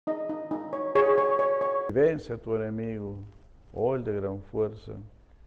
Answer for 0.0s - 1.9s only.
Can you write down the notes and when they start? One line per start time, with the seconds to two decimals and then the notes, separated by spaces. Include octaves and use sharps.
0.07 D#4 D#5
0.29 D#4
0.51 D#4
0.73 C#5
0.95 G#4 C#5
1.18 C#5
1.39 C#5
1.61 C#5